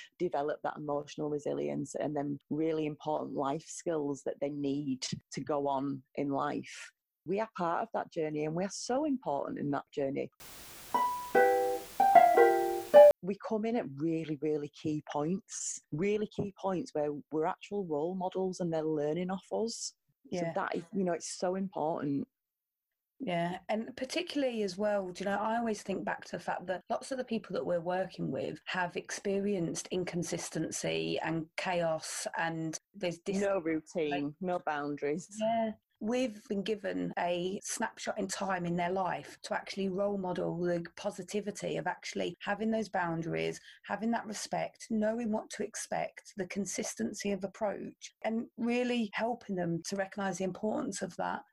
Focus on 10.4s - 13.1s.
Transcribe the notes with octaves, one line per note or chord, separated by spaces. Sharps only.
B5
E4 G4 B4
G5
E4 E5 F5
F4 G4 A#4 E5
D5 G#5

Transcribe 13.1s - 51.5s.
We come in at really, really key points, really key points where we're actual role models and they're learning off us. Yeah. So that is, you know, it's so important. Yeah, and particularly as well, do you know, I always think back to the fact that lots of the people that we're working with have experienced inconsistency and chaos, and there's dis- no routine, like, no boundaries. Yeah, we've been given a snapshot in time in their life to actually role model the positivity of actually having those boundaries, having that respect, knowing what to expect, the consistency of approach, and really helping them to recognize the importance of that.